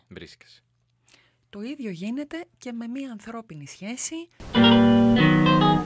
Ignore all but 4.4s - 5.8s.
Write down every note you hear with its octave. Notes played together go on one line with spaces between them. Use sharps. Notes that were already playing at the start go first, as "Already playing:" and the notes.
A#2 G3 A#3 B4
A#4
B4
D#3 F#3 B3
C5
G#4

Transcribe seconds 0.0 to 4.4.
βρίσκεσαι. Το ίδιο γίνεται και με μία ανθρώπινη σχέση